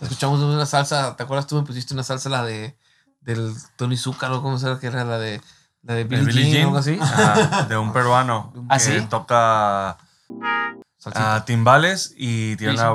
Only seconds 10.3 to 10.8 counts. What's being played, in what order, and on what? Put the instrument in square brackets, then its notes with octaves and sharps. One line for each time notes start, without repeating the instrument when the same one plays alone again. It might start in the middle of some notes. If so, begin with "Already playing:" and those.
Already playing: [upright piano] A#2 G3 C4 E4
[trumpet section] G#4 A#4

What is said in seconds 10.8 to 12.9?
ah, timbales y tiene Sí, una sí.